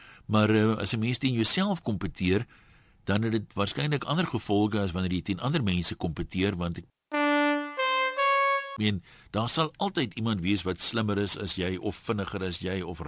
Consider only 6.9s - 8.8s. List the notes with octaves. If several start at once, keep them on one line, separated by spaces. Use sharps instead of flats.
D4
C5
C#5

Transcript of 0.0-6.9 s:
Maar uh, as 'n mens teen jouself kompeteer, dan het dit waarskynlik ander gevolge as wanneer jy teen ander mense kompeteer want ek